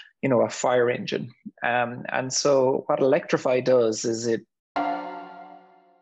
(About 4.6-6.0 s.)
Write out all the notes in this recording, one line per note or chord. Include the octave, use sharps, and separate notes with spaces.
F3 F#3 D4 F5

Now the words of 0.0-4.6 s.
you know, a fire engine. Um, and so what Electrify does is it